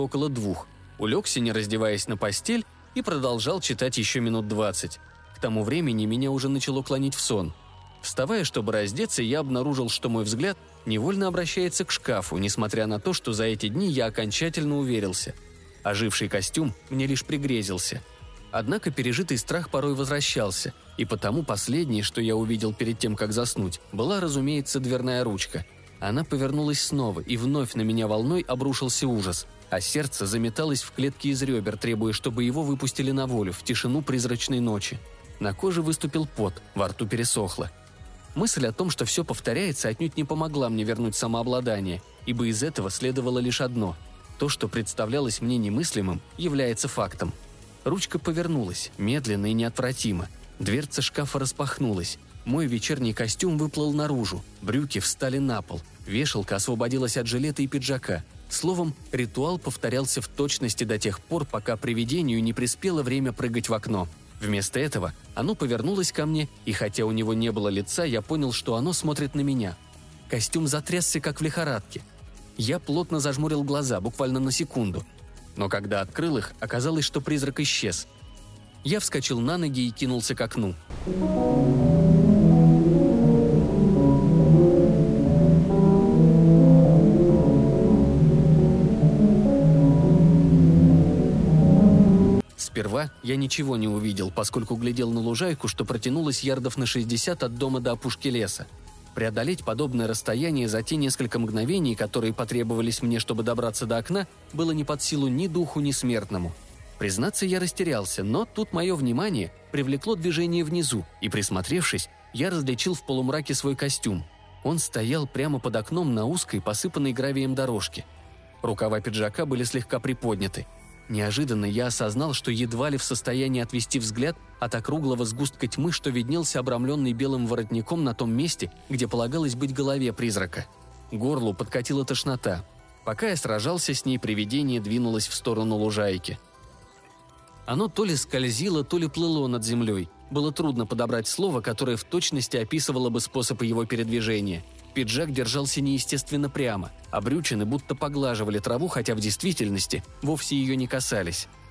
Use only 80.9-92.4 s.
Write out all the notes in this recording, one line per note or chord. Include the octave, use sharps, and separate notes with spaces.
F#3
D#4
B3
C#3
B2
E2
G3
E2
G#3
E3
B3
E3
F3
C#4
A#3
D3
D3
D2
G3
D2
C#3
G3
E3
D#2
F3
C#4
A3
D3
C#3
E2
F#3
E2
G3
D#4
A#3
E3
A3
E3
C4
E3
D3
G#3
F3
D2
C#3
A3
F#3
C#2
C#3
D#2
F#3
D#2
F#3
D3
A3
D3
G#3
F#4
C#4
D#3
C#3
E2
F#3
E2
C#3
F2
E3
F2
D3
B3
F#3
D2
D#3
F#2
G#3
F#2
G3
B2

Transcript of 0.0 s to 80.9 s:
около двух. Улегся, не раздеваясь на постель, и продолжал читать еще минут двадцать. К тому времени меня уже начало клонить в сон. Вставая, чтобы раздеться, я обнаружил, что мой взгляд невольно обращается к шкафу, несмотря на то, что за эти дни я окончательно уверился. Оживший костюм мне лишь пригрезился. Однако пережитый страх порой возвращался, и потому последнее, что я увидел перед тем, как заснуть, была, разумеется, дверная ручка. Она повернулась снова, и вновь на меня волной обрушился ужас– а сердце заметалось в клетке из ребер, требуя, чтобы его выпустили на волю, в тишину призрачной ночи. На коже выступил пот, во рту пересохло. Мысль о том, что все повторяется, отнюдь не помогла мне вернуть самообладание, ибо из этого следовало лишь одно– то, что представлялось мне немыслимым, является фактом. Ручка повернулась, медленно и неотвратимо. Дверца шкафа распахнулась. Мой вечерний костюм выплыл наружу, брюки встали на пол, вешалка освободилась от жилета и пиджака– Словом, ритуал повторялся в точности до тех пор, пока привидению не приспело время прыгать в окно. Вместо этого оно повернулось ко мне, и хотя у него не было лица, я понял, что оно смотрит на меня. Костюм затрясся, как в лихорадке. Я плотно зажмурил глаза, буквально на секунду. Но когда открыл их, оказалось, что призрак исчез. Я вскочил на ноги и кинулся к окну.